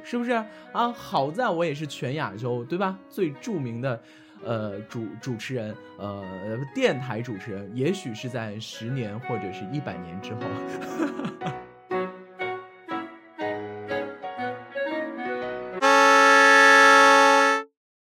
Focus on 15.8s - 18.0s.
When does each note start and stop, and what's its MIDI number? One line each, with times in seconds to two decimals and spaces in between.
15.83 17.56 61
15.83 17.56 69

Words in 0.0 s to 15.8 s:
是不是啊？好在我也是全亚洲对吧？最著名的，呃，主主持人，呃，电台主持人，也许是在十年或者是一百年之后。